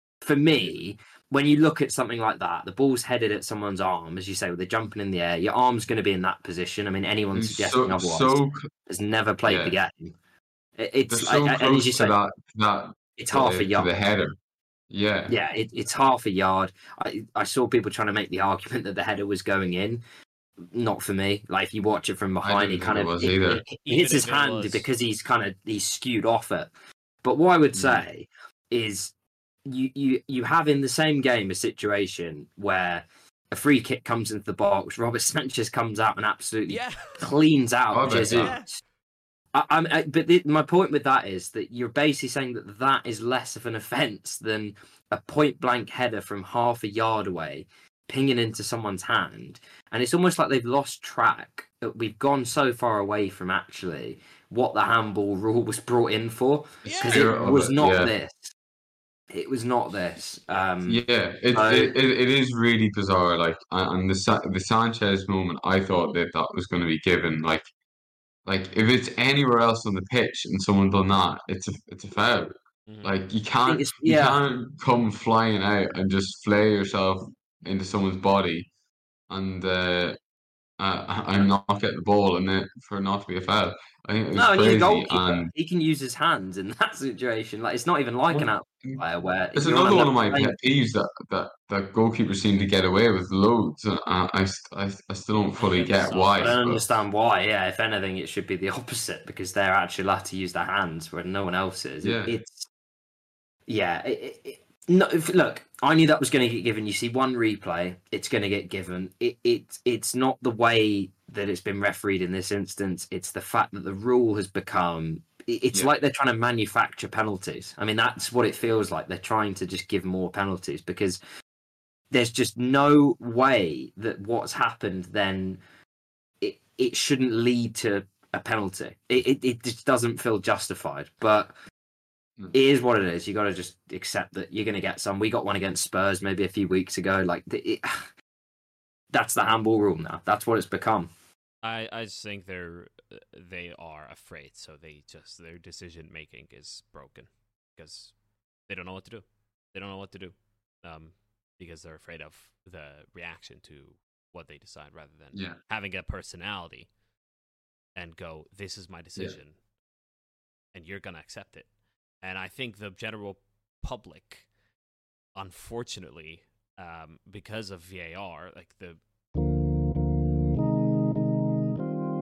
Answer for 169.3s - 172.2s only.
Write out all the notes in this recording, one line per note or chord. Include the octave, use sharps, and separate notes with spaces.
D2 D3 F3 A#3
D2 D3 F3 A#3
C3 D#3 G#3 D#4
C3 D#3 G#3 D#4
D#3 G3 C4 F4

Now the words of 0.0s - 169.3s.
for me, when you look at something like that, the ball's headed at someone's arm, as you say, they're jumping in the air. Your arm's going to be in that position. I mean, anyone It's suggesting so, otherwise so has never played the game. It, it's so like, and as you to say, that, that it's half to, a yard. the header. Yeah, Yeah, it, it's half a yard. I, I saw people trying to make the argument that the header was going in. Not for me. Like if you watch it from behind, he kind of it was it- either. it- it hits his hand because he's kind of he's skewed off it. But what I would Mm. say is you you you have in the same game a situation where a free kick comes into the box, Robert Sanchez comes out and absolutely Yeah. cleans out I bet Jesus. that. I, I'm, but the, my point with that is that you're basically saying that that is less of an offence than a point blank header from half a yard away, pinging into someone's hand, and it's almost like they've lost track. That we've gone so far away from actually what the handball rule was brought in for because Spirit it was not yeah. this. It was not this. Um, Yeah, it, I- it, it it is really bizarre. Like, and the the Sanchez moment, I thought that that was going to be given. Like, like if it's anywhere else on the pitch and someone done that, it's a it's a foul. Mhm. Like you can't it's- you can't come flying out and just flay yourself into someone's body and uh, uh, and not get the ball and then for it not to be a foul. I think it was No, and he's goalkeeper. And he can use his hands in that situation. Like it's not even like an Well, outlier where It's another one of my pet peeves that, that, that goalkeepers seem to get away with loads. And I, I, I, still don't fully get why. I don't but- understand why. Yeah, if anything, it should be the opposite because they're actually allowed to use their hands where no one else is. Yeah. it's yeah. It, it, it- no, if, look, I knew that was going to get given. You see one replay, it's going to get given. It, it it's not the way that it's been refereed in this instance. It's the fact that the rule has become. It's Yeah. like they're trying to manufacture penalties. I mean, that's what it feels like. They're trying to just give more penalties because there's just no way that what's happened then it, it shouldn't lead to a penalty. It, it, it just doesn't feel justified. But. It is what it is. You got to just accept that you're going to get some. We got one against Spurs maybe a few weeks ago. Like the- it, that's the handball rule now. That's what it's become. I, I just think they're they are afraid, so they just their decision making is broken because they don't know what to do. They don't know what to do um, because they're afraid of the reaction to what they decide, rather than Yeah. having a personality and go, "This is my decision, and you're gonna accept it." And I think the general public, unfortunately, um, because of VAR, like the